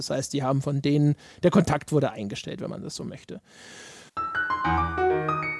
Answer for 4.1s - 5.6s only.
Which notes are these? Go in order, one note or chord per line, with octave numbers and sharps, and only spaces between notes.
E6
F#6
C6
E2
D6
F#4
D#3
D#6
C#7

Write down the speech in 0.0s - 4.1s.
Das heißt, die haben von denen, der Kontakt wurde eingestellt, wenn man das so möchte.